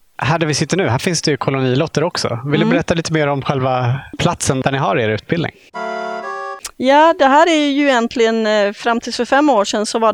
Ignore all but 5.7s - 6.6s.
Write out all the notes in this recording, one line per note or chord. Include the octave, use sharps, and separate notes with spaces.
F#3 A3 F5 B5
G4 C#5